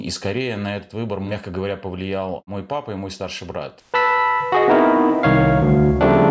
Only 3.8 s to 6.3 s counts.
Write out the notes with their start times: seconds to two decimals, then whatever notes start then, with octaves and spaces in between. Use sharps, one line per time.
3.94 B4 A5 B5 E6 B6
4.52 F#4 G#4 D#5
4.68 B3 C4 D#4 E4 A#4
5.23 C2 D#3 C#5 F5
5.62 D2
6.01 C#3 F3 G3 A3 C4 D4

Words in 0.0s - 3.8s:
И скорее на этот выбор, мягко говоря, повлиял мой папа и мой старший брат.